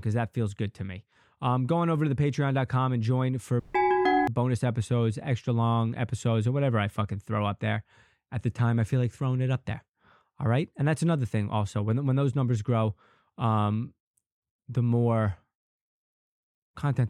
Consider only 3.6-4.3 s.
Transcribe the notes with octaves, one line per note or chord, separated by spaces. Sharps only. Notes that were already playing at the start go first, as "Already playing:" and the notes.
F#4 G#5
F#4
D4 F#5